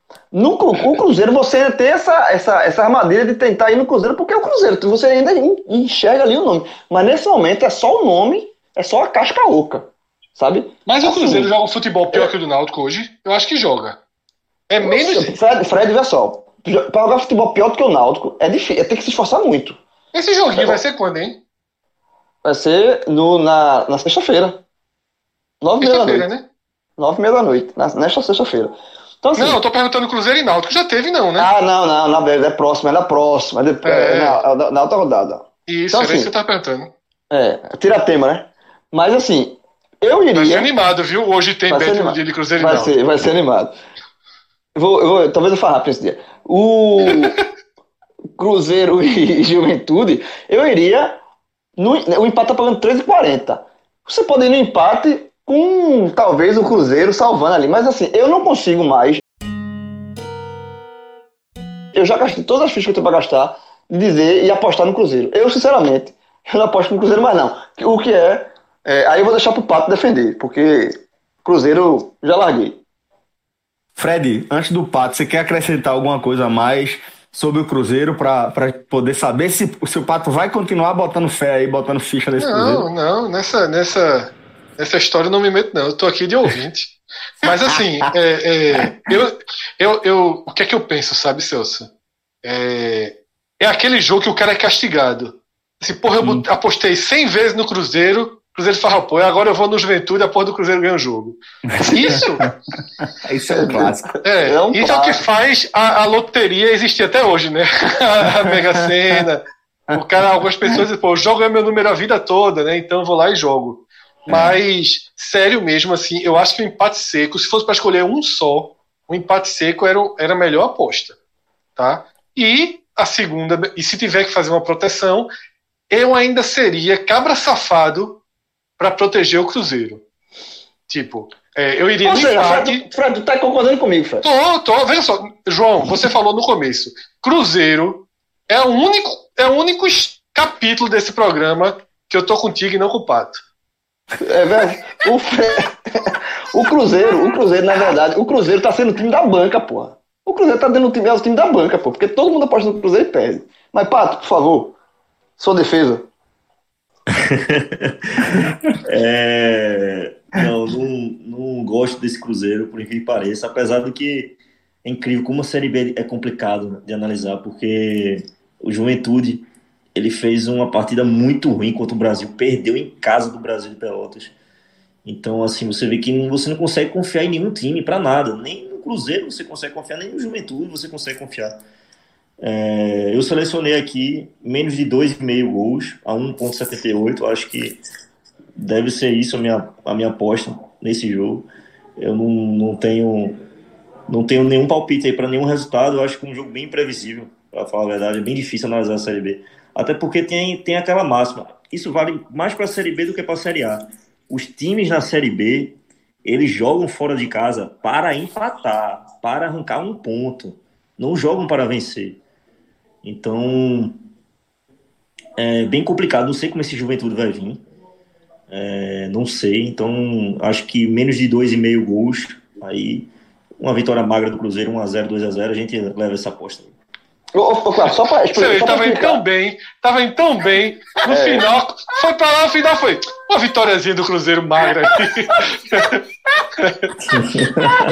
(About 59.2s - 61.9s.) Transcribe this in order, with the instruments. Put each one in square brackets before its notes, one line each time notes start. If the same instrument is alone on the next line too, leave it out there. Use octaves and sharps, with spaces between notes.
[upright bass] G2 C#3 [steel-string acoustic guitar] G#3
[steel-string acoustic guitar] B3 A#4
[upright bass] F3 [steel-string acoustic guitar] B3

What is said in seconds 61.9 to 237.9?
Eu já gastei todas as fichas que eu tenho pra gastar de dizer e apostar no Cruzeiro. Eu, sinceramente, eu não aposto no Cruzeiro mais não. O que é. é aí eu vou deixar pro Pato defender, porque Cruzeiro já larguei. Fred, antes do Pato, você quer acrescentar alguma coisa a mais sobre o Cruzeiro para poder saber se, se o Pato vai continuar botando fé aí, botando ficha nesse não, Cruzeiro? Não, não, nessa, nessa, nessa história eu não me meto, não. Eu tô aqui de ouvinte. Mas assim, é, é, eu, eu, eu, o que é que eu penso, sabe, Celso? É, é aquele jogo que o cara é castigado. Assim, porra, eu hum. apostei 100 vezes no Cruzeiro, Cruzeiro farrapou, agora eu vou no Juventude, a porra do Cruzeiro ganha o jogo. Isso. isso é um clássico. É, é um isso clássico. é o que faz a, a, loteria existir até hoje, né? a Mega Sena. O cara, algumas pessoas dizem, pô, o jogo é meu número a vida toda, né? Então eu vou lá e jogo. É. Mas, sério mesmo, assim, eu acho que o empate seco, se fosse para escolher um só, o empate seco era, era a melhor aposta. Tá? E a segunda, e se tiver que fazer uma proteção, eu ainda seria cabra safado para proteger o Cruzeiro. Tipo, é, eu iria Ou seja. Fred, Fred, tu tá concordando comigo, Fred? Tô, tô. Veja só, João, você falou no começo. Cruzeiro É o único, é o único capítulo desse programa que eu tô contigo e não com o Pato. É verdade. O, o Cruzeiro, o Cruzeiro, na verdade, o Cruzeiro tá sendo o time da banca, porra. O Cruzeiro tá dando o time, é o time da banca, pô, porque todo mundo aposta no Cruzeiro e perde. Mas, Pato, por favor, sua defesa. é, não, não, não gosto desse Cruzeiro, por incrível que pareça, apesar de que é incrível como a Série B é complicado de analisar, porque o Juventude ele fez uma partida muito ruim contra o Brasil, perdeu em casa do Brasil de Pelotas. Então, assim, você vê que você não consegue confiar em nenhum time para nada. Nem no Cruzeiro você consegue confiar, nem no Juventude você consegue confiar. É, eu selecionei aqui menos de 2,5 gols a 1,78. Acho que deve ser isso a minha, a minha aposta nesse jogo. Eu não, não tenho não tenho nenhum palpite aí para nenhum resultado. Eu acho que é um jogo bem imprevisível, para falar a verdade. É bem difícil analisar a Série B. Até porque tem, tem aquela máxima. Isso vale mais para a Série B do que para a Série A. Os times na Série B, eles jogam fora de casa para empatar, para arrancar um ponto. Não jogam para vencer. Então, é bem complicado. Não sei como esse Juventude vai vir. É, não sei. Então, acho que menos de 2,5 gols. Aí, uma vitória magra do Cruzeiro, 1x0, 2x0, a gente leva essa aposta. Só para explicar. Você tava indo tão bem, tava indo tão bem. No é. final, foi para lá, no final foi uma vitóriazinha do Cruzeiro magra aqui.